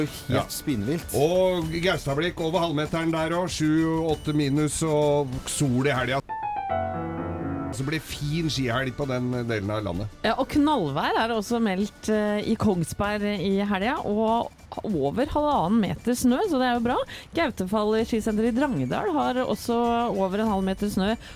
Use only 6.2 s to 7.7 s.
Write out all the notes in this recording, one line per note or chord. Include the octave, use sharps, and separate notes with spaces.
A5
G#5
G5
F#1 E5 F#5
E3
F2
C#3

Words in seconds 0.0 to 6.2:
det jo helt Ja. spinnvilt. Og Gaustablikk over halvmeteren der òg. Sju-åtte minus og sol i helga.